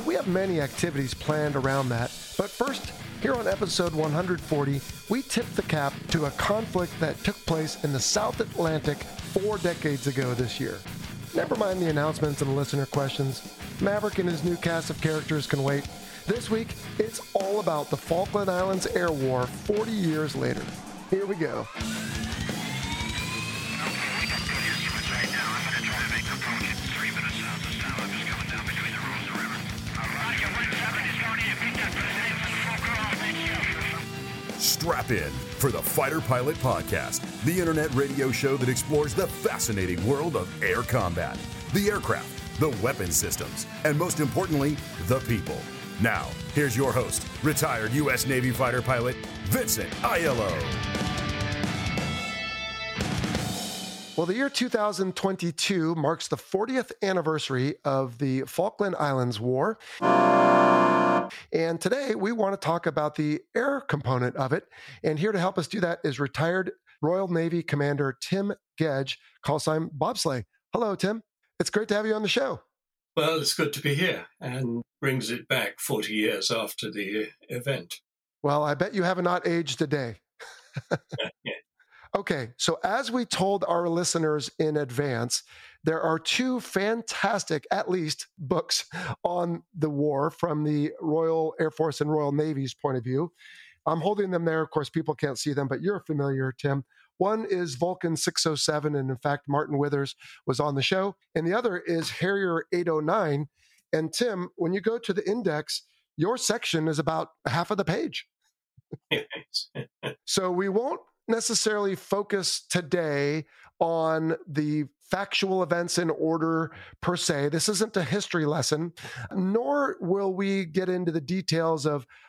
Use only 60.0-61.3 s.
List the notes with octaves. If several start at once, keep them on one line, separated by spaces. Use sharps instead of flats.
C3 F#3 G3 A#3 D4 F4